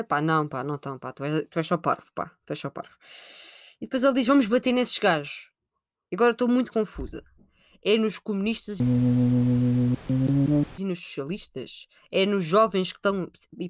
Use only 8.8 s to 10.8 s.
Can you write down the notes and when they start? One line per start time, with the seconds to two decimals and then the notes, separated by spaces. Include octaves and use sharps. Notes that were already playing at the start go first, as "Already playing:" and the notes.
Already playing: B2
10.09 C3
10.28 C#3
10.47 D3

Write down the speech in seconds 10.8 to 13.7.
e nos socialistas? É nos jovens que estão, e